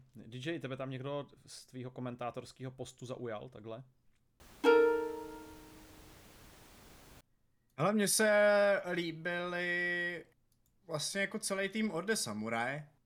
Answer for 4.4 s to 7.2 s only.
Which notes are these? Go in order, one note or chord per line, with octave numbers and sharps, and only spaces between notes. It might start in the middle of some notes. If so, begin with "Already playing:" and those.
D#4 A4 A#4